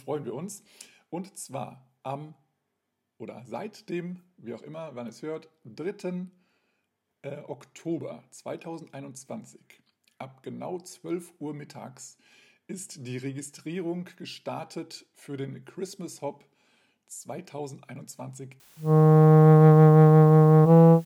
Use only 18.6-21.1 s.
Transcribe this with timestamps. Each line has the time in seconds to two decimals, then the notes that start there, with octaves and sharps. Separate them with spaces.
18.79 D#3
20.66 E3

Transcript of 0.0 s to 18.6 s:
freuen wir uns. Und zwar am oder seit dem, wie auch immer, wann es hört, 3. Äh, Oktober 2021 ab genau 12 Uhr mittags ist die Registrierung gestartet für den Christmas Hop 2021